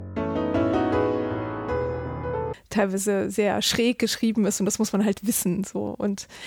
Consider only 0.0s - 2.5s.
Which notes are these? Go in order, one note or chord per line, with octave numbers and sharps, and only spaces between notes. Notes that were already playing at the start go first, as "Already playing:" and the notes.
Already playing: F#1
E3 A3 C#4
B3 D#4
A1 C#4 E4
D#4 F#4
A1 G#4 B4
A1
E1 G#4 B4
D#3
B4
A4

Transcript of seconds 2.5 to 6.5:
teilweise sehr schräg geschrieben ist und das muss man halt wissen. So und